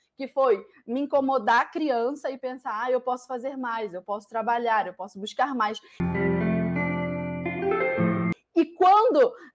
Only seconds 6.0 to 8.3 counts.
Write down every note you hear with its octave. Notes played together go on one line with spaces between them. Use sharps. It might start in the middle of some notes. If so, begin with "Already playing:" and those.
Already playing: F2 C3 F3
G3
A3
D4
F4
G4
A4
C5
A2 F3